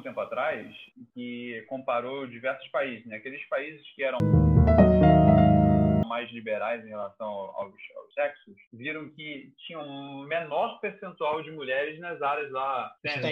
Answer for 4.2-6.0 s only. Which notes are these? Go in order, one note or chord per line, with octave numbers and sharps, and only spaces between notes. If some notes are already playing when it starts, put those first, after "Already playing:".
Already playing: A2 D#3 G#3 B4
D#2
D#2
E5
F#3 D#5
D#3 F5
E5
G#2 E5
F5